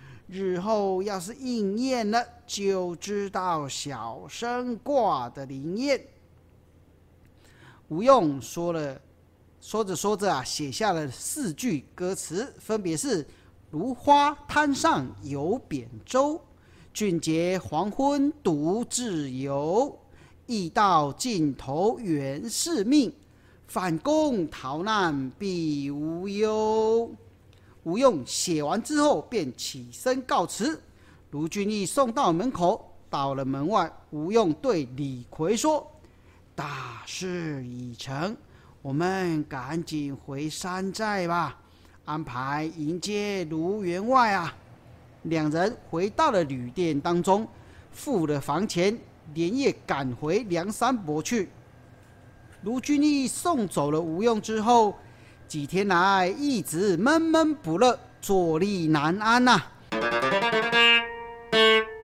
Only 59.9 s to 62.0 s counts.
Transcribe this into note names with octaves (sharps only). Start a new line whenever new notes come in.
A2
A#2
A#2
C3
G3
A#3
A3
A#3
A#3
A3